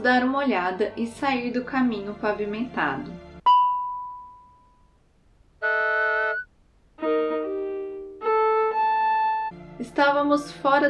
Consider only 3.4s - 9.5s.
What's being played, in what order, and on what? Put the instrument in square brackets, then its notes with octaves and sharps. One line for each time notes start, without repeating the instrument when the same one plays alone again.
[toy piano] B5
[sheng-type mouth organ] A4 D#5 E5 [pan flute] F#6
[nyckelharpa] D#4 A#4
G4
A4
A5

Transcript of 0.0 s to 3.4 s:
dar uma olhada e sair do caminho pavimentado.